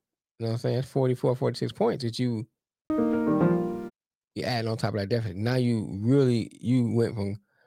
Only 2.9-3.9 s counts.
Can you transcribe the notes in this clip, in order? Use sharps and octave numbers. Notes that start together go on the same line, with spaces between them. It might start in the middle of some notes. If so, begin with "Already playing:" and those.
Already playing: D#4
A#3
A#4
D#3 G3
F3 F4